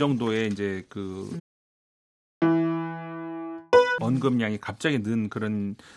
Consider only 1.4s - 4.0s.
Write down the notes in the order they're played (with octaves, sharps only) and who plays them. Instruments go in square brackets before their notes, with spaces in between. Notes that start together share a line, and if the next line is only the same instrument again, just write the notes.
[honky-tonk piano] E3
B4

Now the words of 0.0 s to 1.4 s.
정도의 이제 그 음.